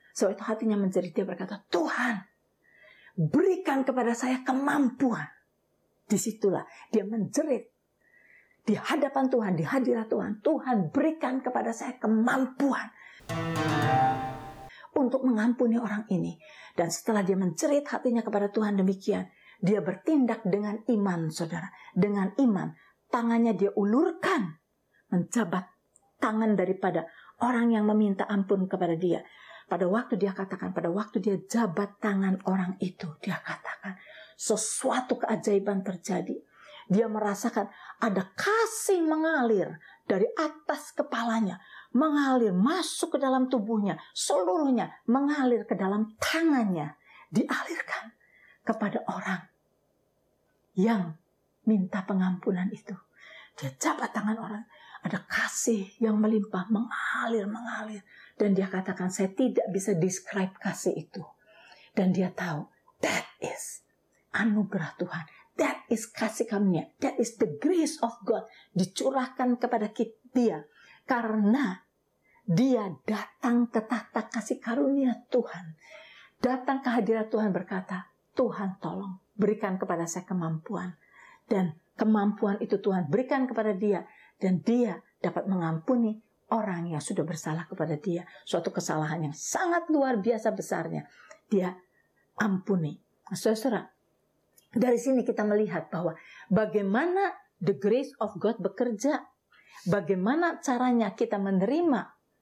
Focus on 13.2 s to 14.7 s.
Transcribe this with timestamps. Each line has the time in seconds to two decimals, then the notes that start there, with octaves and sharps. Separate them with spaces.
13.29 E3
13.56 D#3
13.68 D3
13.82 C3